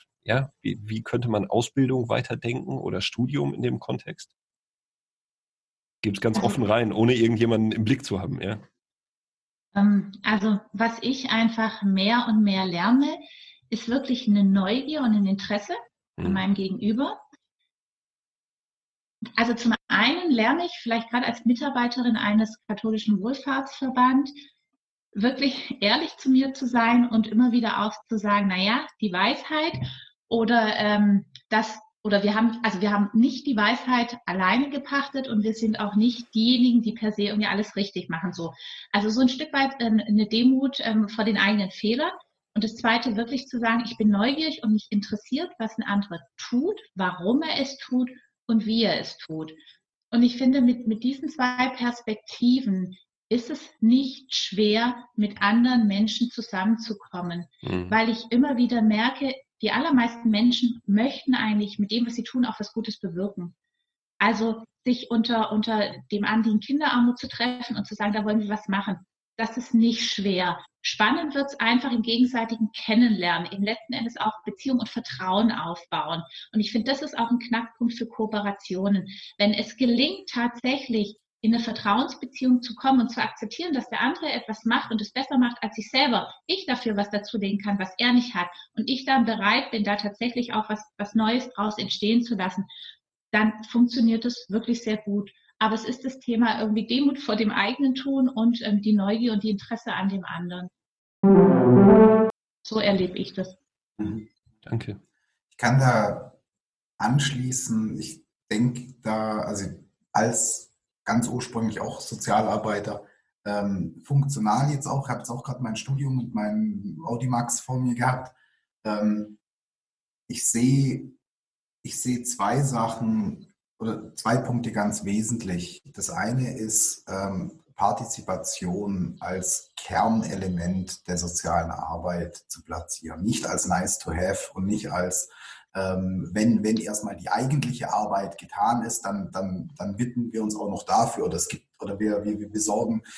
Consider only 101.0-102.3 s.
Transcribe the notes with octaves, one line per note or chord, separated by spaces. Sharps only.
G3
F3
C3
B2
B2
G3
A3